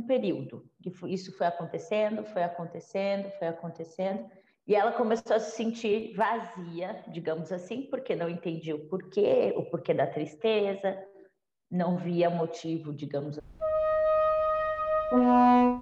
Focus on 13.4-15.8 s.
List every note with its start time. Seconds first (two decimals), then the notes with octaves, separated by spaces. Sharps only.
13.63 D#5
15.13 B3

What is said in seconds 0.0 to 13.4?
período. Isso foi acontecendo, foi acontecendo, foi acontecendo, e ela começou a se sentir vazia, digamos assim, porque não entendia o porquê, o porquê da tristeza, não via motivo, digamos